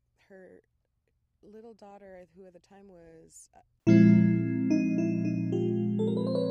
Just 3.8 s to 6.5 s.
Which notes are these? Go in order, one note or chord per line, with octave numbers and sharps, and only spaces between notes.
A#2 F3 G#3 C4 E4
D#4
E4
D#4
F4 G4
A4
A#4
B4
C5
B4 C#5